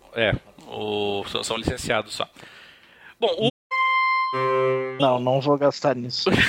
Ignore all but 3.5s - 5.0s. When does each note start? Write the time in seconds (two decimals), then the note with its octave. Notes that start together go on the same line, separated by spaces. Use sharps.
3.72 C6
4.34 C3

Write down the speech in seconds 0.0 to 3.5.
É, o, são licenciados só. Bom, o...